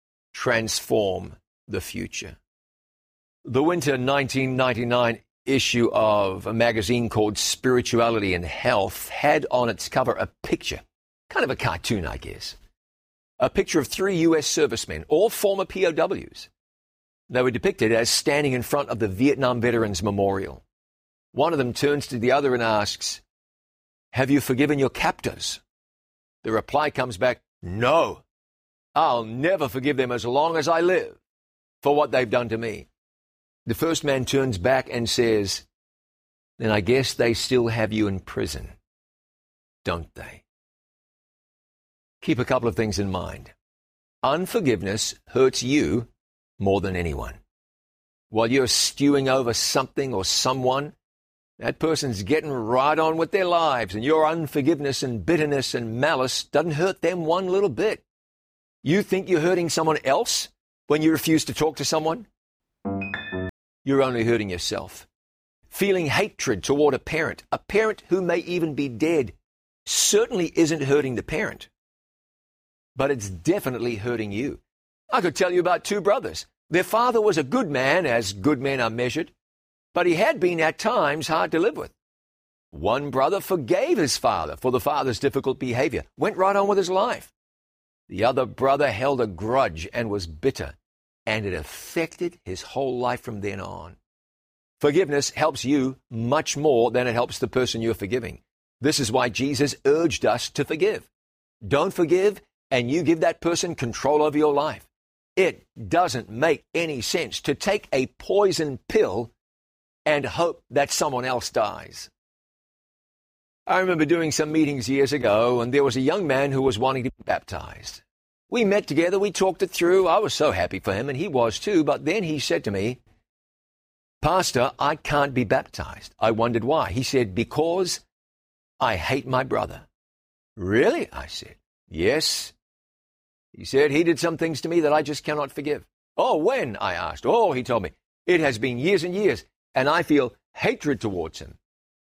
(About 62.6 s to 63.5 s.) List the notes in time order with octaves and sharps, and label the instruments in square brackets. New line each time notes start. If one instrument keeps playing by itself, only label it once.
[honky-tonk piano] G2
D#7
A6
F#2